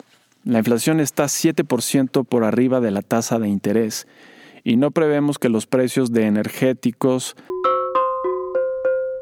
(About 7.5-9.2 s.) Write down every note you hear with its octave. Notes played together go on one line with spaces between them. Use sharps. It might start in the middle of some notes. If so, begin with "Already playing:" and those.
Already playing: F#4
C5 C#6 E6
C5 C6 D#6
F#4
C5
C5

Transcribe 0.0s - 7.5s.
La inflación está 7% por arriba de la tasa de interés y no prevemos que los precios de energéticos